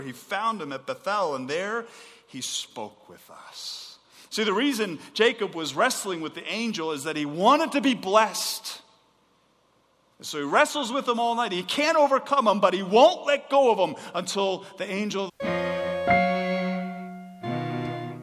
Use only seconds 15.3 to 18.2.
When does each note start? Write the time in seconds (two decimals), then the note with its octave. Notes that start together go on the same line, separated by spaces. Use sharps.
15.41 F2 F3 C#5 D#5
16.07 F#3 F5 C7
17.43 B2 D#3 F4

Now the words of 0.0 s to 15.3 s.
He found him at Bethel, and there he spoke with us. See, the reason Jacob was wrestling with the angel is that he wanted to be blessed. So he wrestles with them all night. He can't overcome them, but he won't let go of them until the angel of